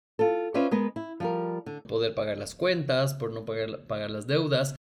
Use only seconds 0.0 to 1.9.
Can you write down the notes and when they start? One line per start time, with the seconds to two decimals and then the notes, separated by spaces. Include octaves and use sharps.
0.19 F4 A4
0.54 C#4 F4 B4 C5 D5 E5
0.71 G#3 B3 A#4 B4
0.96 E4
1.20 F3 G3 A#4
1.66 D3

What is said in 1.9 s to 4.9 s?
poder pagar las cuentas, por no pagar, pagar las deudas,